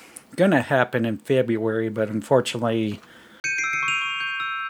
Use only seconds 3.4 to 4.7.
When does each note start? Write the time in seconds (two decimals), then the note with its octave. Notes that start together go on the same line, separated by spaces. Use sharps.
3.44 G6 C#7 D#7
3.58 C7 D7
3.64 E6
3.73 C#7 D#7
3.83 C#6
3.88 D#7 F7
4.02 C#6
4.20 G6
4.40 E6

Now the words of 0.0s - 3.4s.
going to happen in February, but unfortunately